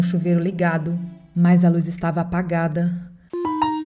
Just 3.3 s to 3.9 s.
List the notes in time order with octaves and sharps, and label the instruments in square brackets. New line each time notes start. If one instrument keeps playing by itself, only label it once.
[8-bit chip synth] F4
[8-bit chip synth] D#4 [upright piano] B5
[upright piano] A#5